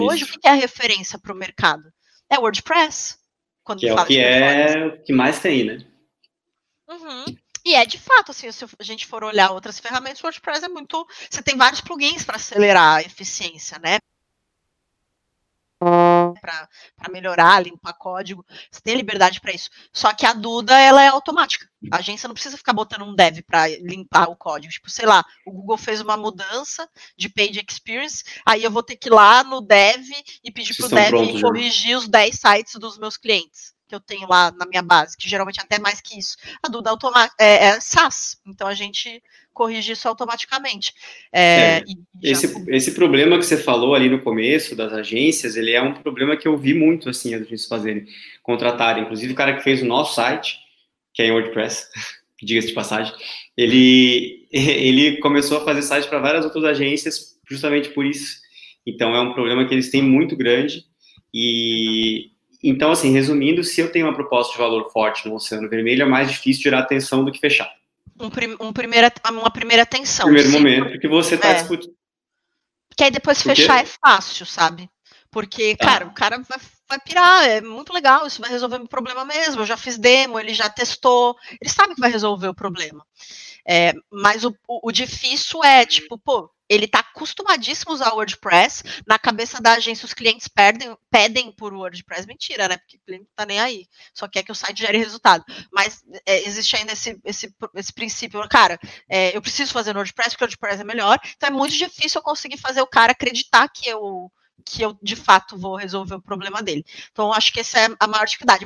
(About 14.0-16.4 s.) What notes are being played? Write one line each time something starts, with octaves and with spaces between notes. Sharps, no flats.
F3